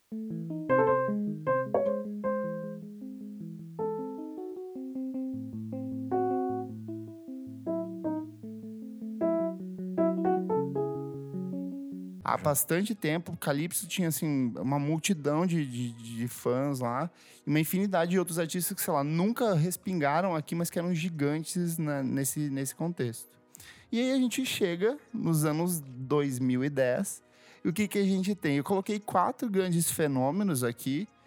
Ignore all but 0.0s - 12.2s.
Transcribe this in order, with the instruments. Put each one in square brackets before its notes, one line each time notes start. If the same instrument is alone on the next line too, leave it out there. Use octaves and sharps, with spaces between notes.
[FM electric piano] A3
E3
D#4
[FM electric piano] C3 [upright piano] C5
[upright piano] A4
[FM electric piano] C3 [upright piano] C5
[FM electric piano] G#3
D#3
[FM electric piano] C3 [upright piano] C5
[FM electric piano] G#3
[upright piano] C#5
[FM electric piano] G#3 [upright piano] C5
[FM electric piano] G#3
[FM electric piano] G#3 [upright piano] C5
[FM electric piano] E3
G#3
G#3
C4
G#3
E3
E3
[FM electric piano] G#3 [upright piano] A4
[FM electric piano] C4
D#4
F#4
F#4
C4
C4
C4
A2
A2
C4
A2
[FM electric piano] C4 [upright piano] F#4
[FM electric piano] C4
A2
A2
E4
E4
C4
A2
[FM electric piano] F#3 [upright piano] E4
[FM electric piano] E4
[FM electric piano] A2 [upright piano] D#4
[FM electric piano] A2
A3
A3
C4
A3
[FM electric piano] F#3 [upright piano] E4
[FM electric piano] F#3
F#3
F#3
[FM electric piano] F#3 [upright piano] E4
[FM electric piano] E4
[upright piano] F#4
[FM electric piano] F#3
[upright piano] A4
[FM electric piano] C#3
[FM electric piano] E4 [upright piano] G#4
[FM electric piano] C#3
C#3
F#3
C#4
C#4
F#3